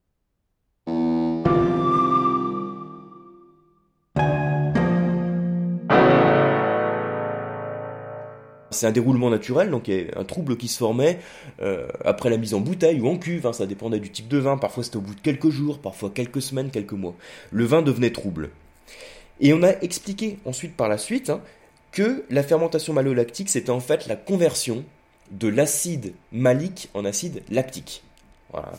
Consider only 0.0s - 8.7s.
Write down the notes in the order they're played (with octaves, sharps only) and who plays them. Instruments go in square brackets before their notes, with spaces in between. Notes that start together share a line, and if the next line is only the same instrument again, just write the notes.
[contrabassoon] E2
[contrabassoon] C2 [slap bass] D#3 F3 C4 [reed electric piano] F4 [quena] D6
[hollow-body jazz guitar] D2 G#5
F3 A#3
[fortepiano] A1 A2 C#3 F#3 B3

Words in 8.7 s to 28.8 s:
c'est un déroulement naturel, donc il y a un trouble qui se formait euh, après la mise en bouteille ou en cuve, hein, ça dépendait du type de vin, parfois c'était au bout de quelques jours, parfois quelques semaines, quelques mois. Le vin devenait trouble. Et on a expliqué ensuite par la suite hein, que la fermentation malolactique c'était en fait la conversion de l'acide malique en acide lactique. Voilà,